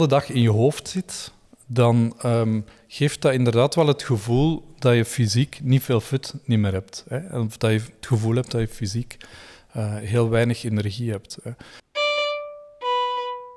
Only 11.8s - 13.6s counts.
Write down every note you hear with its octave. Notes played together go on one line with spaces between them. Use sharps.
D5
B4